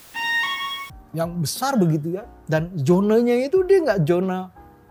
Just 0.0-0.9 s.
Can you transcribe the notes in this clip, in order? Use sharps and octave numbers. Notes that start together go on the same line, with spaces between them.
A#5
C#6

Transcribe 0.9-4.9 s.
yang besar begitu ya. Dan zonanya itu dia nggak zona